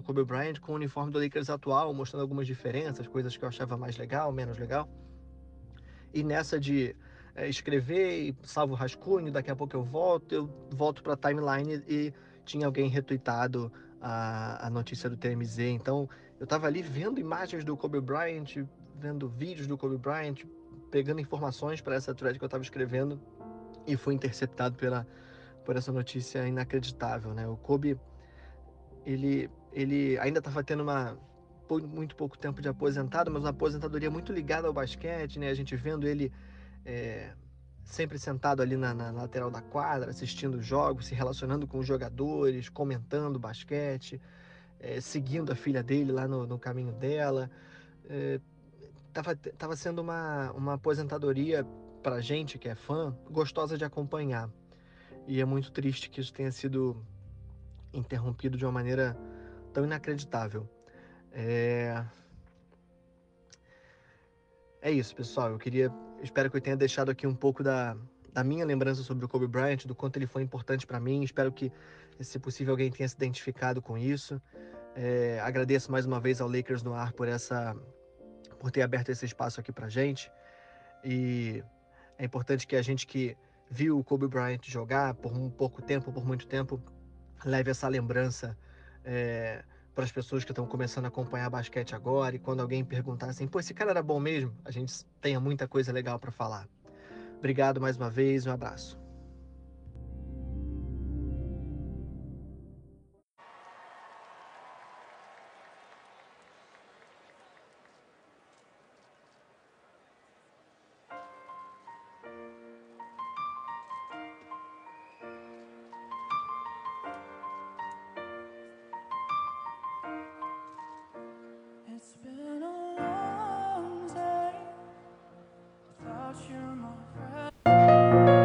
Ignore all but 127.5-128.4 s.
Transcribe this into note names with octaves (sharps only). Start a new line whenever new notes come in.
A#2 F3 F5
D#5
A#2 F3
C#5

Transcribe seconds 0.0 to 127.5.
Kobe Bryant com o uniforme do Lakers atual, mostrando algumas diferenças, coisas que eu achava mais legal, menos legal. E nessa de é, escrever e salvo rascunho, daqui a pouco eu volto, eu volto para a timeline e tinha alguém retweetado a, a notícia do TMZ. Então eu estava ali vendo imagens do Kobe Bryant, vendo vídeos do Kobe Bryant, pegando informações para essa thread que eu estava escrevendo e fui interceptado pela por essa notícia inacreditável, né? O Kobe, ele, ele ainda estava tendo uma muito pouco tempo de aposentado, mas uma aposentadoria muito ligada ao basquete, né? A gente vendo ele é, sempre sentado ali na, na, lateral da quadra, assistindo jogos, se relacionando com os jogadores, comentando basquete, é, seguindo a filha dele lá no, no caminho dela. É, tava, tava sendo uma, uma aposentadoria para gente que é fã, gostosa de acompanhar. E é muito triste que isso tenha sido interrompido de uma maneira tão inacreditável. É, é isso, pessoal. Eu queria. Espero que eu tenha deixado aqui um pouco da, da minha lembrança sobre o Kobe Bryant, do quanto ele foi importante para mim. Espero que, se possível, alguém tenha se identificado com isso. É, agradeço mais uma vez ao Lakers no ar por essa, por ter aberto esse espaço aqui para gente. E é importante que a gente que viu o Kobe Bryant jogar por um pouco tempo, por muito tempo, leve essa lembrança é, para as pessoas que estão começando a acompanhar basquete agora. E quando alguém perguntar assim, pô, esse cara era bom mesmo, a gente tenha muita coisa legal para falar. Obrigado mais uma vez, um abraço.